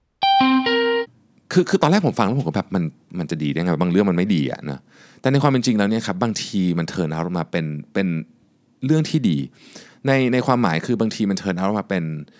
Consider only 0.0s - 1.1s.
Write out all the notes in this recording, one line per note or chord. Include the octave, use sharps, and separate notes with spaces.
G5
C4
A#4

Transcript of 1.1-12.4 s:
คือคือตอนแรกผมฟังแล้วผมก็แบบมันมันจะดีได้ไงบางเรื่องมันไม่ดีอะนะ แต่ในความเป็นจริงแล้วเนี่ยครับบางทีมัน turn เอามาเป็นเป็น เรื่องที่ดี ในในความหมายคือบางทีมัน turn เอามาเป็น